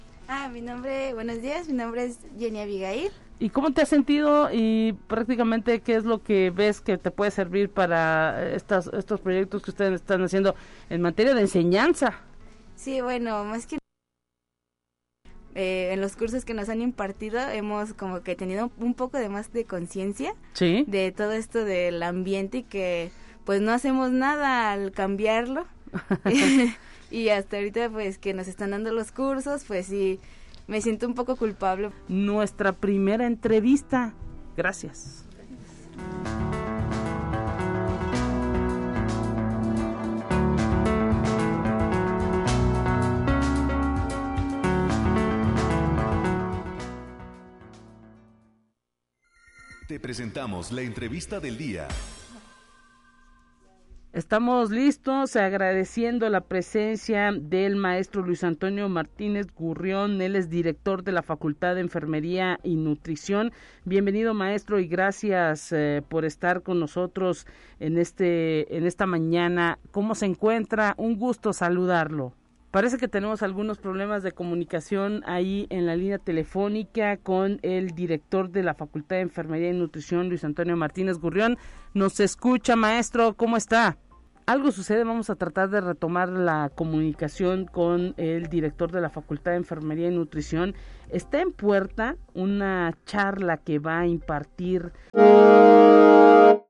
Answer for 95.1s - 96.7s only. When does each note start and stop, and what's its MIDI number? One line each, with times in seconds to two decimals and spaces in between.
95.16 96.51 56
95.16 96.51 58
95.16 96.51 63
95.16 96.51 68
95.16 96.51 70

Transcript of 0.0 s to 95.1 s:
Ah, mi nombre, buenos días, mi nombre es Jenny Abigail. ¿Y cómo te has sentido y prácticamente qué es lo que ves que te puede servir para estas, estos proyectos que ustedes están haciendo en materia de enseñanza? Sí, bueno, más que eh, en los cursos que nos han impartido hemos como que tenido un poco de más de conciencia ¿Sí? de todo esto del ambiente y que pues no hacemos nada al cambiarlo. y hasta ahorita pues que nos están dando los cursos, pues sí me siento un poco culpable. Nuestra primera entrevista. Gracias. Te presentamos la entrevista del día. Estamos listos agradeciendo la presencia del maestro Luis Antonio Martínez Gurrión. Él es director de la Facultad de Enfermería y Nutrición. Bienvenido maestro y gracias eh, por estar con nosotros en este en esta mañana. ¿Cómo se encuentra? Un gusto saludarlo. Parece que tenemos algunos problemas de comunicación ahí en la línea telefónica con el director de la Facultad de Enfermería y Nutrición, Luis Antonio Martínez Gurrión. Nos escucha, maestro, ¿cómo está? Algo sucede, vamos a tratar de retomar la comunicación con el director de la Facultad de Enfermería y Nutrición. Está en puerta una charla que va a impartir